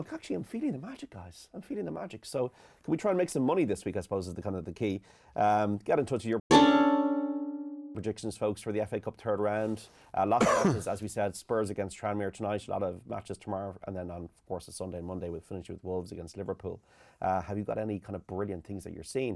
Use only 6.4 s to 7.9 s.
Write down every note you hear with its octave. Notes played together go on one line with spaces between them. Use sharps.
C#4 D4 A4 C#5